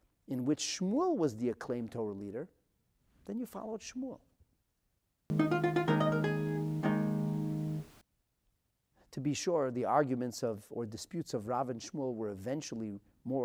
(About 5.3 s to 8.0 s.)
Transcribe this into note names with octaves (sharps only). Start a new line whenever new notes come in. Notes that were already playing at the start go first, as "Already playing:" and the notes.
Already playing: D#2 D#3 G#3
D#4
F4
F4
F4
D#2 D#3 G#3 D#4 A#4
D#5
A#4
G#4
D#2 D#3 G#3 D#4